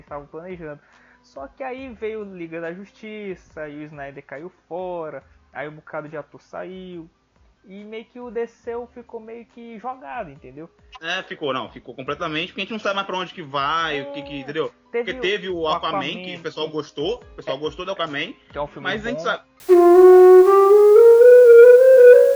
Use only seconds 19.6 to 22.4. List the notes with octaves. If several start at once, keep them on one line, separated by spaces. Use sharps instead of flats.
F#4
F4
F#4
G4
G#4
A#4
B4
A#4
B4
C5
B4
C#5